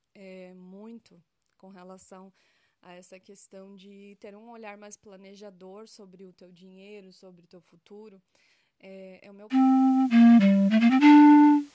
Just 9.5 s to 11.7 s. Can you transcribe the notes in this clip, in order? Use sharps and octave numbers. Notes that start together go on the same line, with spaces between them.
C4
A#3
G3
A3
A#3
C4
D4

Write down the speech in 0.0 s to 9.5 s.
é, muito com relação a essa questão de ter um olhar mais planejador sobre o teu dinheiro, sobre o teu futuro, é, é o meu